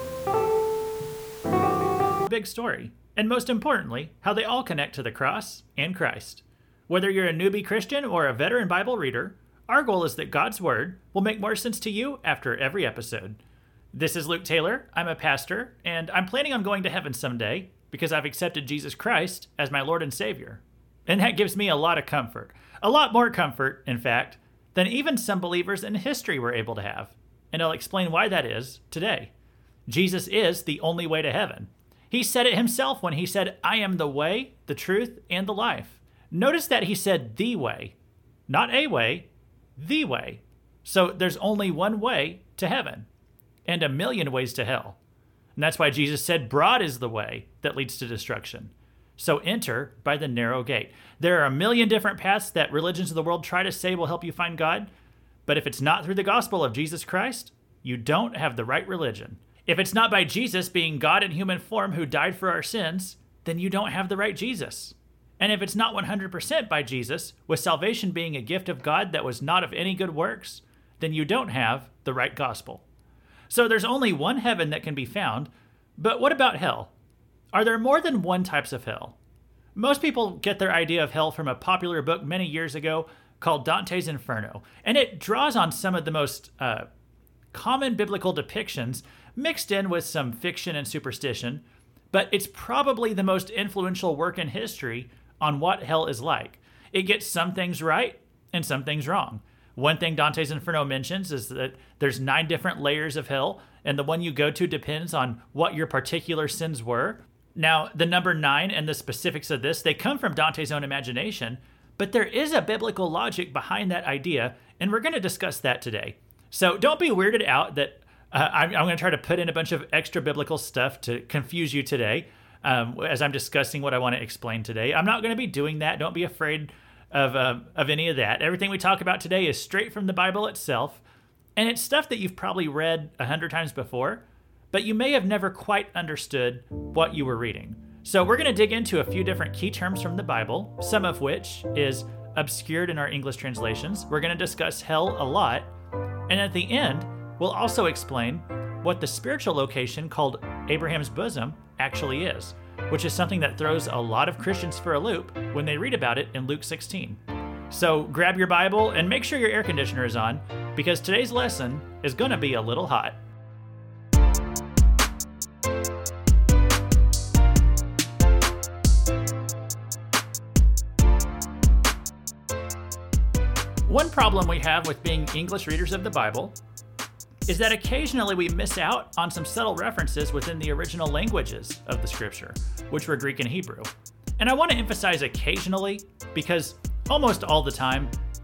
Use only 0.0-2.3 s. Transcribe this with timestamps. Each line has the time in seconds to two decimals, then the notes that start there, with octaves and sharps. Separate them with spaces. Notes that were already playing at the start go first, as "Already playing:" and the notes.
Already playing: E2 C3 C5
0.27 G4
0.34 A4
1.44 G2 E3 A3 C4 E4
1.53 F#4
1.63 G4
1.81 F#4
2.00 G4